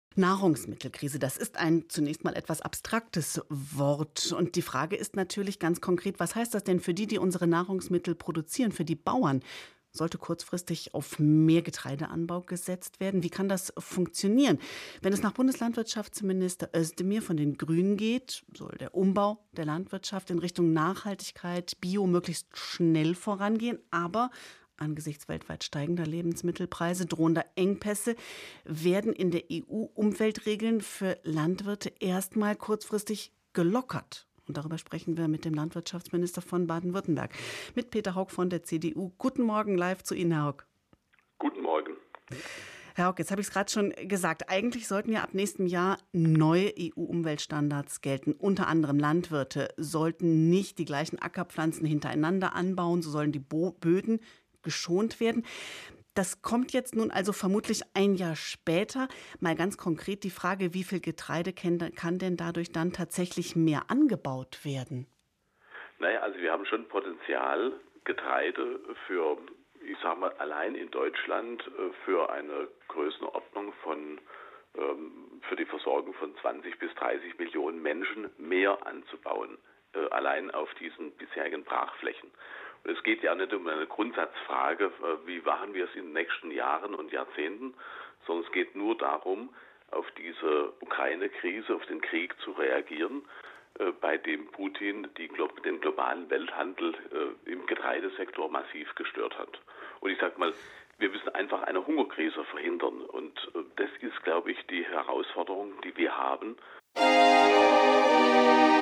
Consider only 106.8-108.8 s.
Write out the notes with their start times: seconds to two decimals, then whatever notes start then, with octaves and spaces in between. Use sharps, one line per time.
106.97 C4 D#4 G#4 F5
107.52 D5
108.09 B3 D#4 G4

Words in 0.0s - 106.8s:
Nahrungsmittelkrise, das ist ein zunächst mal etwas abstraktes Wort. Und die Frage ist natürlich ganz konkret, was heißt das denn für die, die unsere Nahrungsmittel produzieren, für die Bauern? Sollte kurzfristig auf mehr Getreideanbau gesetzt werden? Wie kann das funktionieren? Wenn es nach Bundeslandwirtschaftsminister Özdemir von den Grünen geht, soll der Umbau der Landwirtschaft in Richtung Nachhaltigkeit, Bio möglichst schnell vorangehen, aber Angesichts weltweit steigender Lebensmittelpreise, drohender Engpässe werden in der EU Umweltregeln für Landwirte erstmal kurzfristig gelockert. Und darüber sprechen wir mit dem Landwirtschaftsminister von Baden-Württemberg, mit Peter Haug von der CDU. Guten Morgen live zu Ihnen, Herr Haug. Guten Morgen. Herr Haug, jetzt habe ich es gerade schon gesagt. Eigentlich sollten ja ab nächstem Jahr neue EU-Umweltstandards gelten. Unter anderem Landwirte sollten nicht die gleichen Ackerpflanzen hintereinander anbauen, so sollen die Böden geschont werden. Das kommt jetzt nun also vermutlich ein Jahr später. Mal ganz konkret die Frage, wie viel Getreide kann denn dadurch dann tatsächlich mehr angebaut werden? Naja, also wir haben schon Potenzial, Getreide für, ich sage mal, allein in Deutschland äh, für eine Größenordnung von ähm, für die Versorgung von 20 bis 30 Millionen Menschen mehr anzubauen, äh, allein auf diesen bisherigen Brachflächen. Es geht ja nicht um eine Grundsatzfrage, äh, wie machen wir es in den nächsten Jahren und Jahrzehnten, sondern es geht nur darum, auf diese Ukraine-Krise, auf den Krieg zu reagieren, äh, bei dem Putin die, den globalen Welthandel äh, im Getreidesektor massiv gestört hat. Und ich sage mal, wir müssen einfach eine Hungerkrise verhindern. Und das ist, glaube ich, die Herausforderung, die wir haben.